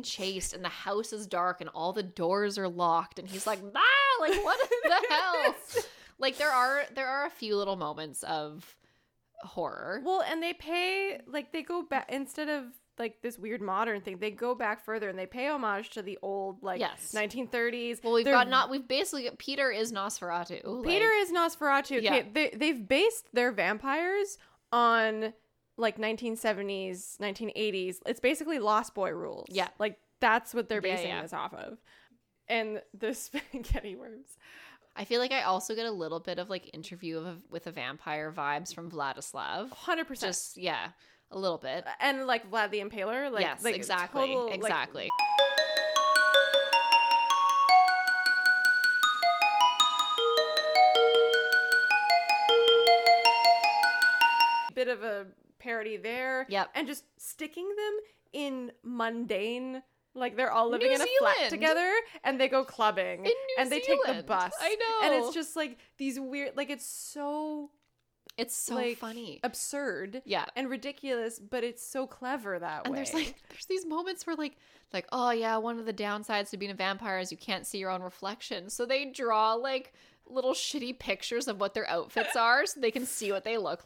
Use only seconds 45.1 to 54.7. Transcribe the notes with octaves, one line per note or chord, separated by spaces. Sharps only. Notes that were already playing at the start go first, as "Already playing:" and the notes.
Already playing: B5
G#5
C#5
D#5
D#5
C#6
F#6
C#5
C#5
A#5
A#5
A#5
C#6
C#6
F#5
F#6
F#6
F#6
F#6
F#6
F#6
D#6
F5
G#5
B5
D#6
D#6
A#4
D#5
D#5
F#5
A#4
A#4
F#6
F#6
F#6
G#5
F5
G#5
A#4
A#4
F5
F5
A#5
F5
G#5
F#6
F#6
A#5
A#5